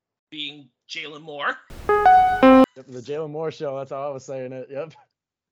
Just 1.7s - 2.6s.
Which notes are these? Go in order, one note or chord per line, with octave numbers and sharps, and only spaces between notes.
G#4
F#5
C4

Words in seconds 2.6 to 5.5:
Yep, the Jalen Moore show. That's how I was saying it. Yep.